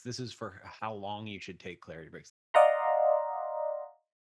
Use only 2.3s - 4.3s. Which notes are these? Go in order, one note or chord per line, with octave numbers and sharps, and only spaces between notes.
D5 D#5 F5 F#5 A#5 C6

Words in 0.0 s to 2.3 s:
This is for how long you should take clarity breaks.